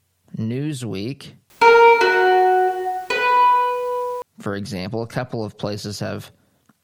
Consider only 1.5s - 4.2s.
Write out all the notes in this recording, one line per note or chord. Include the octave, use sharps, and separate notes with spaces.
A#4
F#4
B4